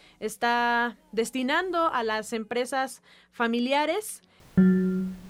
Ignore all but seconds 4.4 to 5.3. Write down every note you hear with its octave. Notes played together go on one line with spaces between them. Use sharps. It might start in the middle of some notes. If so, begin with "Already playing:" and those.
F#3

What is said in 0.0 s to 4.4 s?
está destinando a las empresas familiares.